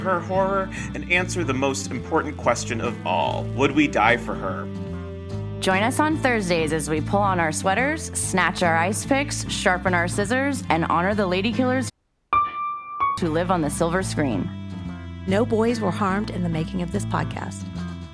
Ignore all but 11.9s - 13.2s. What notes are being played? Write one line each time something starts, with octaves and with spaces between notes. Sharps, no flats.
D6
C#6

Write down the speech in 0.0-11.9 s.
her horror, and answer the most important question of all Would we die for her? Join us on Thursdays as we pull on our sweaters, snatch our ice picks, sharpen our scissors, and honor the lady killers